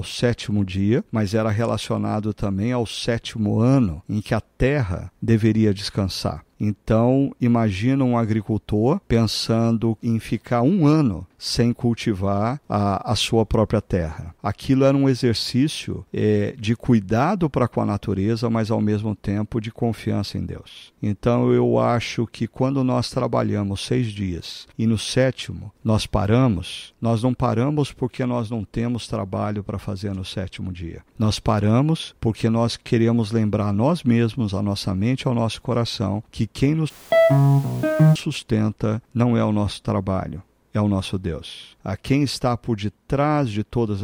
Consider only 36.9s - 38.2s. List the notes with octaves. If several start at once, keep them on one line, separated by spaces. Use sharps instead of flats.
E5
C#3
B1
D#4
D#3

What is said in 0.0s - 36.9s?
sétimo dia, mas era relacionado também ao sétimo ano em que a terra deveria descansar. Então, imagina um agricultor pensando em ficar um ano sem cultivar a, a sua própria terra. Aquilo era um exercício é, de cuidado para com a natureza, mas ao mesmo tempo de confiança em Deus. Então, eu acho que quando nós trabalhamos seis dias e no sétimo nós paramos, nós não paramos porque nós não temos trabalho para fazer no sétimo dia. Nós paramos porque nós queremos lembrar nós mesmos, a nossa mente, ao nosso coração, que quem nos